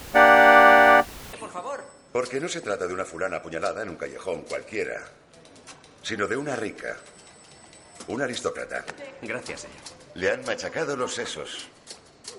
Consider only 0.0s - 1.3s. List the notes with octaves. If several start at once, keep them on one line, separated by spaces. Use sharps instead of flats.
A#3 D4 G4 D5 F#5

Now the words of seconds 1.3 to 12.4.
espere, por favor. Porque no se trata de una fulana apuñalada en un callejón cualquiera, sino de una rica, una aristócrata. Gracias, señor. Le han machacado los sesos.